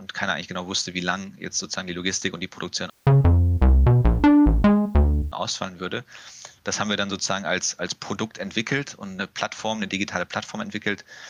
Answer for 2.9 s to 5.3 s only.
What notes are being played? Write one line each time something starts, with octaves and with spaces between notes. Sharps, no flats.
C#3
F2
C2
B2
A#1
D4
A1
G#3
D2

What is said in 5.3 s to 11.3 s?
ausfallen würde. Das haben wir dann sozusagen als, als Produkt entwickelt und eine Plattform, eine digitale Plattform entwickelt,